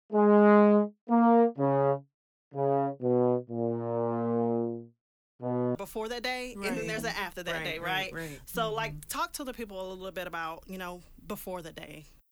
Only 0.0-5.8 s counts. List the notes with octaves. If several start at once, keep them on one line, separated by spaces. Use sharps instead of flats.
G#3
A#3
C#3
C#3
B2
A#2
B2